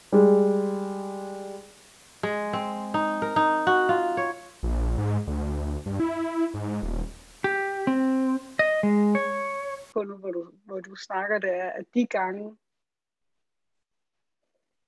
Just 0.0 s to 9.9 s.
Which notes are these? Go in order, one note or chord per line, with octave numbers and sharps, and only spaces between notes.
G3 G#3
G#3
C4
D#4
A#4
D#4
F#4
F4
C#5
A#1
G#2
D2
G2
E4
G#2
D#1
G4
C4
D#5
G#3
C#5